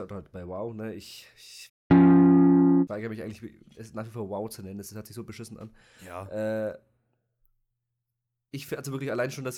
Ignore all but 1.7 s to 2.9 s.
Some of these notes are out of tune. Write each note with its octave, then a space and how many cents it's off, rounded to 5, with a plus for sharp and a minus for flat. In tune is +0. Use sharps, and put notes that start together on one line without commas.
F3 +0 C#4 +0